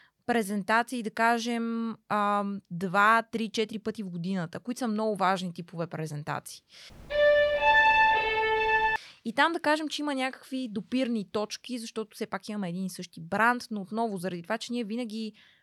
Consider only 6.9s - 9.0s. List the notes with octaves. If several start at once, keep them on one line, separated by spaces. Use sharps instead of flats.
D5
A5
A4
A5